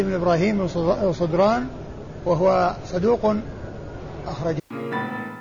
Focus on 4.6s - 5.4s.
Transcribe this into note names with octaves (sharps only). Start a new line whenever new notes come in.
A#2 C#3 A#3
E1 A2 B3 B5 A6